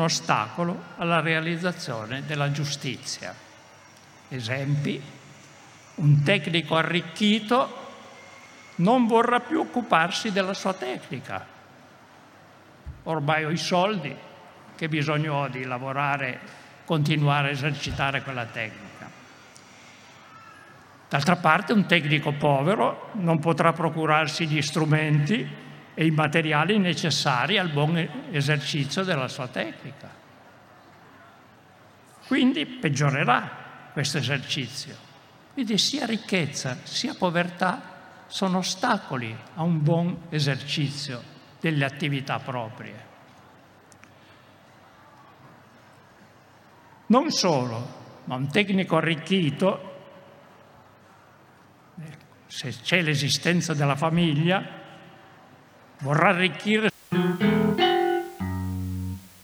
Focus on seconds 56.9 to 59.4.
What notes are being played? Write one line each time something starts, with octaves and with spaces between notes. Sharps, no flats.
F3 F#3
E2 A#2 G#3 A3
F4 G4 F#5
F#2